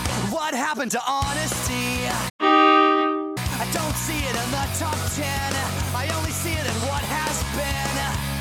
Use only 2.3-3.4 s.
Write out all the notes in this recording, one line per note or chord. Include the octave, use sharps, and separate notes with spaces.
D#4 G4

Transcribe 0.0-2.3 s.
What happened to honesty?